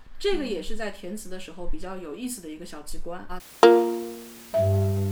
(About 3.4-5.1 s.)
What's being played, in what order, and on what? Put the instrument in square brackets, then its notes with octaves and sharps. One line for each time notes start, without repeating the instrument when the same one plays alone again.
[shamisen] A#3 [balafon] F4
[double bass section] G2 [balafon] E5